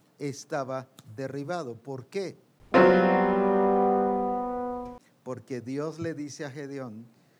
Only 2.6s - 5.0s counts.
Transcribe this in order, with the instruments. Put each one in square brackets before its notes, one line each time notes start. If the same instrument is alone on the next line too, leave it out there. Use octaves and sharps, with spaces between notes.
[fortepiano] F#3 C4 F4 [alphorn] G3 [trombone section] B3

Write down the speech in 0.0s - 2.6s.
estaba derribado. ¿Por qué?